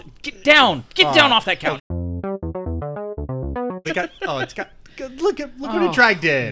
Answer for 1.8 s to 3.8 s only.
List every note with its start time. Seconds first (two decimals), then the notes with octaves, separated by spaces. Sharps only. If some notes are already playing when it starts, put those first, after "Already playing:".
1.90 F2
2.23 G3
2.43 E2
2.55 F#3
2.66 E2
2.81 D3
2.96 G#3
3.17 D2
3.29 C3
3.43 C#2
3.56 B3
3.70 F#3